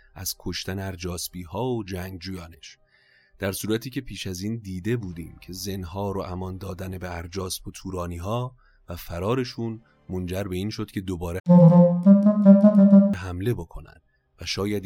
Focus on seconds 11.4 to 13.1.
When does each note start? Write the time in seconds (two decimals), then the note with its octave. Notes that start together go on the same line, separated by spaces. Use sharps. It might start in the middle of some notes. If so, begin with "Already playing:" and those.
11.49 F3
11.60 E3
11.70 F3
12.06 G3
12.25 G#3
12.45 G3
12.63 G#3
12.78 G3
12.92 G3